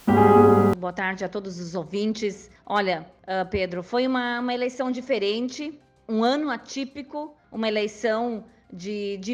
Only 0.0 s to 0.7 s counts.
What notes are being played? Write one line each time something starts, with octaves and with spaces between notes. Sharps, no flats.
G#2 G3 G4
G#4
G#4
G#2 G3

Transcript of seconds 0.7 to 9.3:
Boa tarde a todos os ouvintes. Olha, uh, Pedro, foi uma, uma eleição diferente, um ano atípico, uma eleição de, de